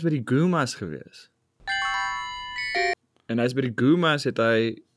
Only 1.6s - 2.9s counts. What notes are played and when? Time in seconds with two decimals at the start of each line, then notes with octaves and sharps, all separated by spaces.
1.68 G5 G6 A6 C7 F#7
1.82 C#6 E6
1.94 B5 A6
2.56 B6 C#7
2.75 F#4 G4 F5 A#6 D7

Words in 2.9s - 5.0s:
En hy's by die Gumas het hy